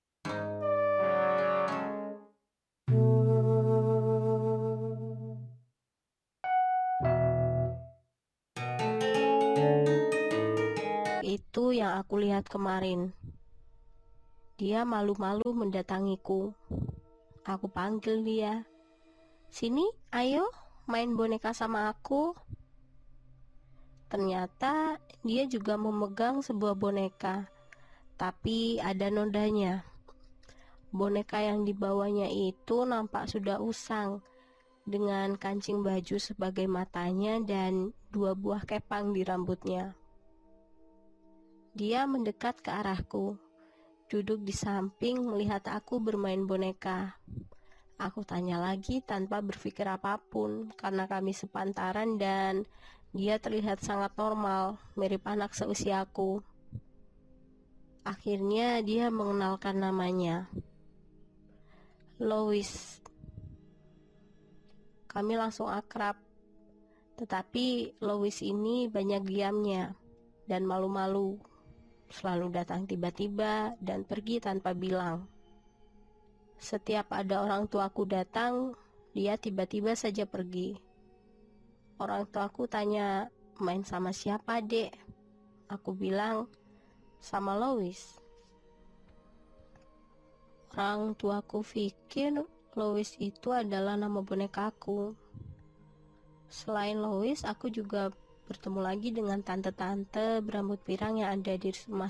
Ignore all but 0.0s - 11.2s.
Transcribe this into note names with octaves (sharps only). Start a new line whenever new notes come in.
G#2 D#4
D5
C#3 F#3
G#4
G#3 C#4 A4
B2 A3
F#5
E2 B2 E5
B2
A3
C4
C#4
F#5
D3
D#4
D#5
A2
A#4
G#3
F#4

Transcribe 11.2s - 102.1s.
itu yang aku lihat kemarin. Dia malu-malu mendatangiku. Aku panggil dia. Sini, ayo, main boneka sama aku. Ternyata dia juga memegang sebuah boneka tapi ada nodanya. Boneka yang dibawanya itu nampak sudah usang dengan kancing baju sebagai matanya dan dua buah kepang di rambutnya. Dia mendekat ke arahku, duduk di samping melihat aku bermain boneka. Aku tanya lagi tanpa berpikir apa pun karena kami sepantaran dan dia terlihat sangat normal, mirip anak seusiaku. Akhirnya dia mengenalkan namanya. Lois. Kami langsung akrab. Tetapi Lois ini banyak diamnya dan malu-malu. Selalu datang tiba-tiba dan pergi tanpa bilang. Setiap ada orang tuaku datang, dia tiba-tiba saja pergi. Orang tuaku tanya, main sama siapa dek? Aku bilang, sama Lois. Orang tuaku pikir Lois itu adalah nama bonekaku. Selain Lois, aku juga bertemu lagi dengan tante-tante berambut pirang yang ada di rumah